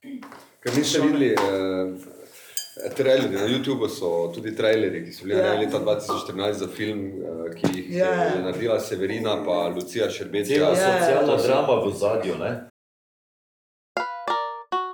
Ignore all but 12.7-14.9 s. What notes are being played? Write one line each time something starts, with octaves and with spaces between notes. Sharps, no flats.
B4 F5
A#4 D5
F#4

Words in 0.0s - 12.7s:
Ker niste videli, eh, trailerji na YouTubu so tudi trailerji, ki so bili Ja. ja. leta 2014 za film, eh, ki jih Ja. je naredila Severina pa Lucija Šerbecija. Cela Ja, socialna to so- drama v zadju, ne?